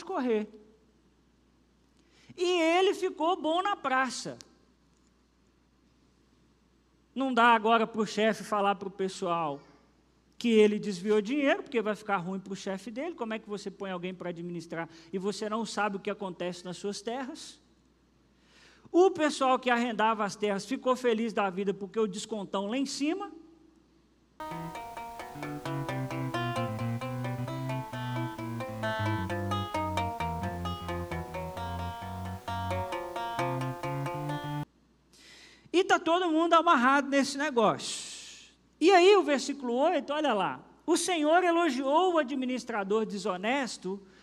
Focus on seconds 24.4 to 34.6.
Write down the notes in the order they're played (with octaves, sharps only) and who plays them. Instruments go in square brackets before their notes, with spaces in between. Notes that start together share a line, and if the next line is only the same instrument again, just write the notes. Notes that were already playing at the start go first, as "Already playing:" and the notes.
Already playing: [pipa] D#4
[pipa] B2 [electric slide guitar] E3
[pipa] A#3
A#3
B2
[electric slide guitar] D3
[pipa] B2
[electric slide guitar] C#3 [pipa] E3
[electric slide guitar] C3 [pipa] G3
[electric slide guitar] C3 [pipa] E3
[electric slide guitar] B2 [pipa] F4
[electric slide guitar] A#2 [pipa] C4
[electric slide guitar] A2
[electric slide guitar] A#2 [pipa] C4
[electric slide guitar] B2 [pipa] C4
[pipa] G3
[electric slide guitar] B2
[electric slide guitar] C3 [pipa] E4
[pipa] A3
[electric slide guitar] B2 [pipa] A3
[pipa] E4
[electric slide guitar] A#2 [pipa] E4
[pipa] C4
[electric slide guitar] A2
[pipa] A3
[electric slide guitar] G#2
[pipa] E4
[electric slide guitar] F#2
[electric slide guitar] G2 [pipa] F3
[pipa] G#4
[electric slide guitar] F#2 [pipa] D#4
[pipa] A#3
[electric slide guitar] E2 [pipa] A#3
[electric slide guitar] F#2 [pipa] F3
[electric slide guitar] F2
[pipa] G#4
[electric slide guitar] F2
[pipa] F3
[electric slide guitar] E2 [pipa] B2
[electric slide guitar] E2
[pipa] F#3
[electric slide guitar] F2 [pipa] A#3
[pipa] A#3
[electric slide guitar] F#2 [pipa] B2
[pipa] B2
[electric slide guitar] F#2 [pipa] A#3
[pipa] F#3
F3
A#3
[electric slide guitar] C3 [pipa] F3
[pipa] F3
[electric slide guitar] C#3 [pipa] F3
[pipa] F3
[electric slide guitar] D3
[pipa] D4
[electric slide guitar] D3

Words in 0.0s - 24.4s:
correr. E ele ficou bom na praça. Não dá agora para o chefe falar para o pessoal que ele desviou dinheiro, porque vai ficar ruim para o chefe dele. Como é que você põe alguém para administrar e você não sabe o que acontece nas suas terras? O pessoal que arrendava as terras ficou feliz da vida porque o descontão lá em cima.